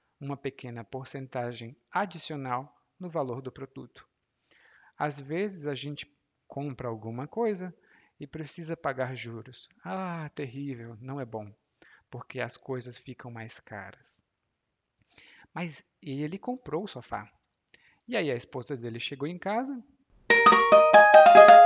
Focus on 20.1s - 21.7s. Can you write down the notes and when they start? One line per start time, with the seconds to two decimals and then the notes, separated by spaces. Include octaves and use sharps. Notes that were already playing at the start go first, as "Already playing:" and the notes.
20.30 A#4
20.46 D#6
20.52 A#4 C#6
20.72 D#5
20.93 D#5 G#5
21.14 D#5 G5
21.26 F5
21.35 G#4 D#5
21.48 F5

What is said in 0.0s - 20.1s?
uma pequena porcentagem adicional no valor do produto. Às vezes a gente compra alguma coisa e precisa pagar juros. Ah, terrível, não é bom, porque as coisas ficam mais caras. Mas ele comprou o sofá. E aí a esposa dele chegou em casa